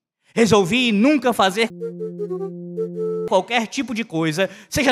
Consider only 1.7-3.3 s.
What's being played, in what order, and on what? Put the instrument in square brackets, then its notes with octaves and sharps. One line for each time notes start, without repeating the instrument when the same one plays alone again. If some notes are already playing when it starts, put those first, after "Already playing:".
Already playing: [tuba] F3
[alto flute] A#4
A4
G#4
F#4
G4
A4
A4